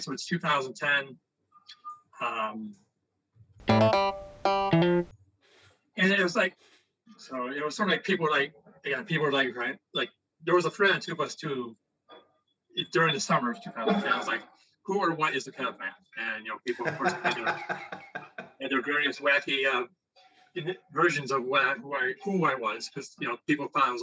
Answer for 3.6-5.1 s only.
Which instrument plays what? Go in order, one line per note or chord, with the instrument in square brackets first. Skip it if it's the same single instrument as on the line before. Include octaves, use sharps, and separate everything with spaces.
[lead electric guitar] A2 [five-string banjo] G3
[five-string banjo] A3
G3
G3
[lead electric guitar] E3
F3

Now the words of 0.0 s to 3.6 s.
So it's 2010, um,